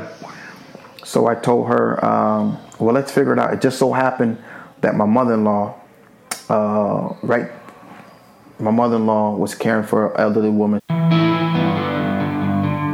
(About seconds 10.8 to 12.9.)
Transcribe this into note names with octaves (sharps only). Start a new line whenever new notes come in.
E3
A2 E4
E3
G2 B3
D3
G2
D3
G2
D3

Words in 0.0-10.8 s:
right. So I told her, um, well, let's figure it out. It just so happened that my mother-in-law, uh, right, my mother-in-law was caring for an elderly woman.